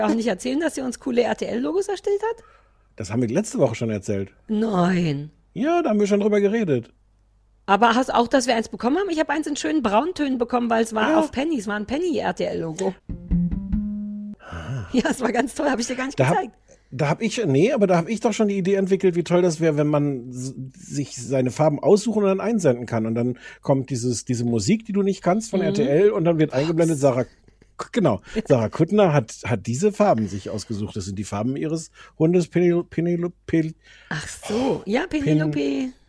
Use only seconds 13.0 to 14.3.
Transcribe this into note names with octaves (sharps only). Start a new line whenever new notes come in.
F3
F3
G3
G#3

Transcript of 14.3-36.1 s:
Ah. Ja, es war ganz toll, habe ich dir gar nicht da gezeigt. Hab, da habe ich, nee, aber da habe ich doch schon die Idee entwickelt, wie toll das wäre, wenn man sich seine Farben aussuchen und dann einsenden kann. Und dann kommt dieses, diese Musik, die du nicht kannst von mhm. RTL und dann wird eingeblendet, Sarah Genau. Sarah Kuttner hat, hat diese Farben sich ausgesucht. Das sind die Farben ihres Hundes Penelope. Ach so. Ja, Penelope Pen